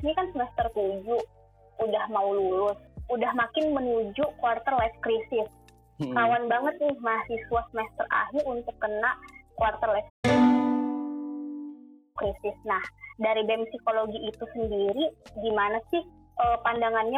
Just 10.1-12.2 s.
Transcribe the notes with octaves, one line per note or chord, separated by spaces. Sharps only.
B3 D4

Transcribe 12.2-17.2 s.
crisis. Nah, dari BEM psikologi itu sendiri, gimana sih uh, pandangannya